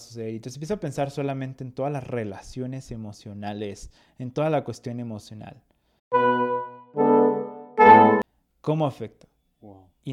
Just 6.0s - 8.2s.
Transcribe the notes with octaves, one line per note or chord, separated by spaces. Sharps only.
B2 B3 B4
D3 G#3 B3 A4
A2 G#3 B3 A4